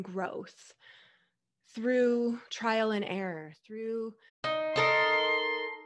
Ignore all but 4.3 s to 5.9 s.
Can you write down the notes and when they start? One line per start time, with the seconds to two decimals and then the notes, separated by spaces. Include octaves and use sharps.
4.44 D#4
4.76 D#4 A4 A#4 C6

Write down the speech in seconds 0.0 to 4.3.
growth through trial and error, through